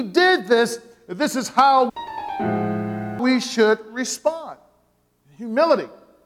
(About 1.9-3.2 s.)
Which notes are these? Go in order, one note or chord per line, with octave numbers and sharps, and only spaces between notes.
A#5
A5
G#5
G5
A2 F3 G#3 E5 F#5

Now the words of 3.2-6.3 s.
we should respond humility,